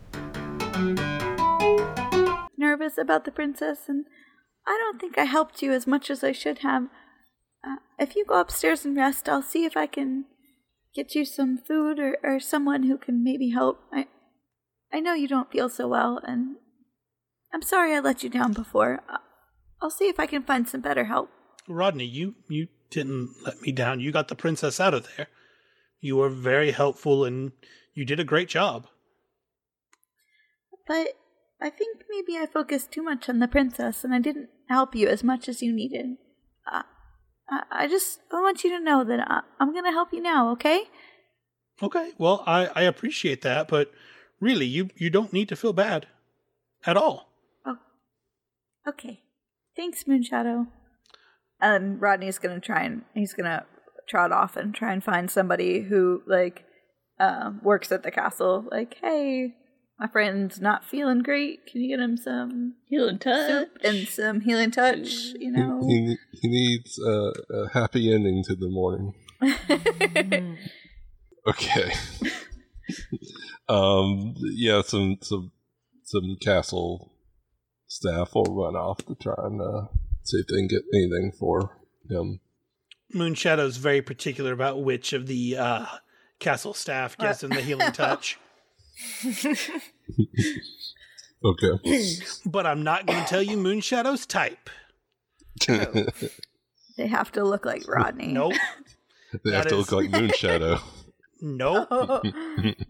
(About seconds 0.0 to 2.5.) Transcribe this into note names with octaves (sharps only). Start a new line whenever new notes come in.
D2
D2
A4
F#3
D3
B2
E4
G#4
D#2
B3
F#4
F4